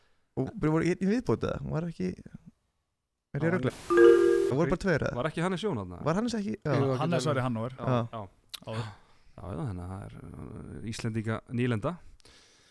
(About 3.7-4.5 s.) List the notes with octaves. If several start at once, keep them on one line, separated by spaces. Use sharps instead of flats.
F4
A#4
G4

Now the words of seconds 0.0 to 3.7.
Og við vorum í viðbóta. Hún var ekki... Er Já, ég röglega?